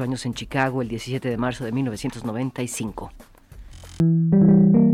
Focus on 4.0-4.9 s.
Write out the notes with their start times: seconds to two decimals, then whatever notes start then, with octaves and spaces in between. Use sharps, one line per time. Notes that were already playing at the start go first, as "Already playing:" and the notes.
Already playing: E3
4.32 G3
4.41 E3
4.49 G3
4.74 A#3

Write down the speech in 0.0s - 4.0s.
años en Chicago el 17 de marzo de 1995.